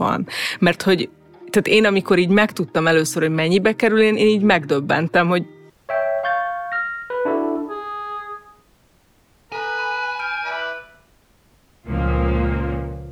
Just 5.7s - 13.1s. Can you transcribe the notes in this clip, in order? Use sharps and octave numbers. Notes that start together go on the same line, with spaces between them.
C#5 E5 G5
F5 C#6 G6 A6
F6 A#6
B4
D4 E4 F#4 A4
G#4
A4 B4 G#5 A#5
B5
F6 G6 D7
E4 B4 D5
C#2 A#2 F3 A#3